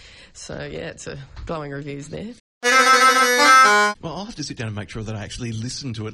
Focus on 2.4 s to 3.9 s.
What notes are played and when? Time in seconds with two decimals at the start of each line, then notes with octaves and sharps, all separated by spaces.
2.64 B3
2.71 C4
2.78 B3
2.85 C4
2.93 B3
3.00 C4
3.07 B3
3.14 C4
3.21 B3
3.39 D4
3.44 C4
3.64 G#3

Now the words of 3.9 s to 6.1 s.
Well, I'll have to sit down and make sure that I actually listen to at